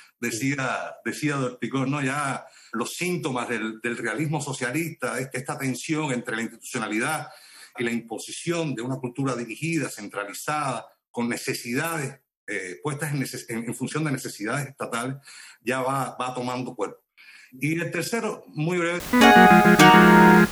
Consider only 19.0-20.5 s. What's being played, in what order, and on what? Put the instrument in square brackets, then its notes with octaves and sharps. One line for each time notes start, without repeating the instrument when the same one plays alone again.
[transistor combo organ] B3
[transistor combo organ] A#3 C#4 [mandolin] G#4 D#5 F#5
[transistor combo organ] F#3 A#3
F3 G#3
F3 G#3
[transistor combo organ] D#3 F#3 [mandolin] A#3 D#4 F#4
[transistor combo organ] F3 G#3